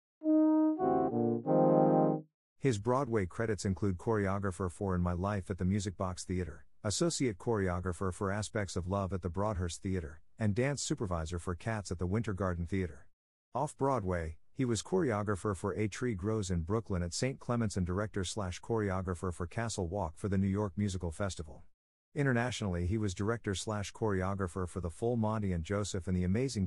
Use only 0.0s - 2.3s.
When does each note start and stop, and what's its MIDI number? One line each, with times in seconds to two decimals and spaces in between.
0.24 0.71 63
0.79 1.10 33
0.79 1.10 38
0.79 1.10 60
0.79 1.10 64
0.79 1.10 66
0.79 1.10 67
1.10 1.35 46
1.10 1.35 50
1.46 2.13 51
1.46 2.13 53
1.46 2.13 55
1.46 2.13 56
1.46 2.13 60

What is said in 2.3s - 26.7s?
His Broadway credits include choreographer for In My Life at the Music Box Theater, associate choreographer for Aspects of Love at the Broadhurst Theater, and dance supervisor for Cats at the Winter Garden Theater. Off Broadway, he was choreographer for A Tree Grows in Brooklyn at St. Clements and director slash choreographer for Castle Walk for the New York Musical Festival. Internationally, he was director slash choreographer for The Full Monty and Joseph and the Amazing